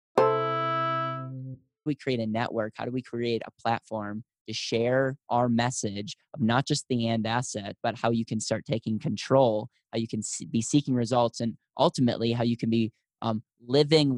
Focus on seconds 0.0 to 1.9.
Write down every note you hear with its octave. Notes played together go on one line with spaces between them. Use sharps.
C3 E4 A4 C5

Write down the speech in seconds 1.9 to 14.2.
we create a network? How do we create a platform to share our message of not just the and asset, but how you can start taking control, how you can be seeking results, and ultimately how you can be um, living